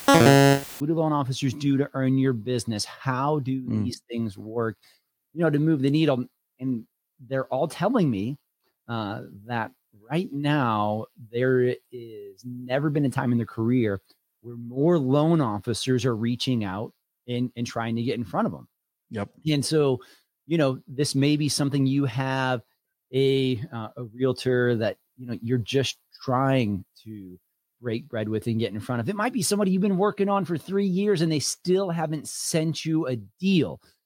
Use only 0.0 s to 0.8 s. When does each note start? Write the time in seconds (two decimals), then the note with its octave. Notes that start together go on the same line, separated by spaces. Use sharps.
0.08 C#4
0.14 E3
0.20 A#2
0.26 C#3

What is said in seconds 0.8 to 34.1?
What do loan officers do to earn your business? How do mm. these things work? You know, to move the needle. And they're all telling me uh, that right now there is never been a time in their career where more loan officers are reaching out and, and trying to get in front of them. Yep. And so, you know, this may be something you have a uh, a realtor that you know you're just trying to break bread with and get in front of. It might be somebody you've been working on for 3 years and they still haven't sent you a deal.